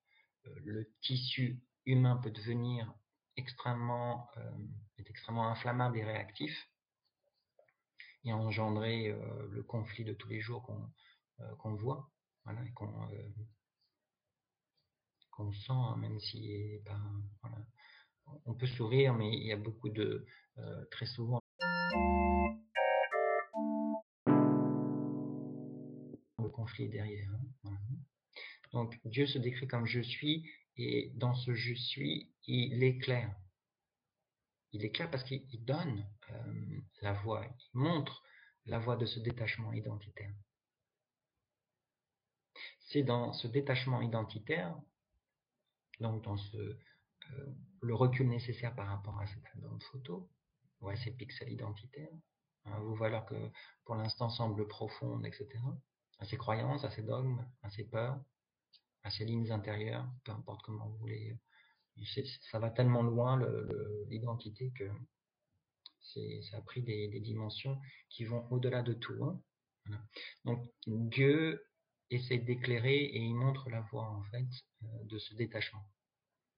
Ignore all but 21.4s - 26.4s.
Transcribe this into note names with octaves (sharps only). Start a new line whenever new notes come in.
F3 A#5 F6 A6
D2 G3 F4 F5 A5
C5 C#5 D#5 F#5 G5 A#5
G4 A4 D5 D#5 F5
A3 D4
B2 D3 G#3 D4 E4